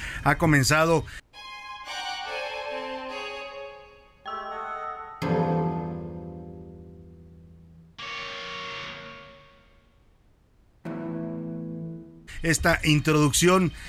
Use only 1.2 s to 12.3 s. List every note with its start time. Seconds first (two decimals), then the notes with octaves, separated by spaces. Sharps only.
1.34 G#5 C6
1.85 F#5 G5 A#5 C#6 D6 F#6
2.25 A4 C5 D5 G#5 A5
2.68 C4 A5
3.09 G#4 C#5
4.26 G#3 A3 G4 G5 E6
4.51 A4 D#5 F#5
5.22 E2 G2 F3 D4 D#4
7.99 A#3 C#5
10.85 E2 A2 E3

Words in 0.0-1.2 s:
ha comenzado